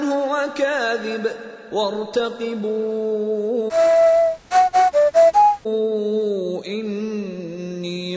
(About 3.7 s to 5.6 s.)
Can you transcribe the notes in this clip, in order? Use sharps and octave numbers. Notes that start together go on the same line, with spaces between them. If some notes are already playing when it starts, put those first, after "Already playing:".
E5
F#5
F#5
D5
E5
G#5